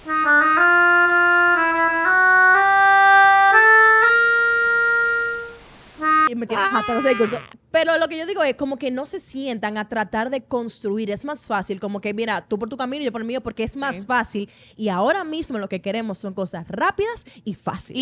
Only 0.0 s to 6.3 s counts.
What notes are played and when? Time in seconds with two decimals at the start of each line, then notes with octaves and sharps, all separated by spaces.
0.08 D#4
0.25 D4
0.41 D#4
0.57 F4
1.07 F4
1.56 E4
1.73 E4
1.89 E4
2.05 F#4
2.55 G4
3.53 A4
4.03 A#4
6.01 D#4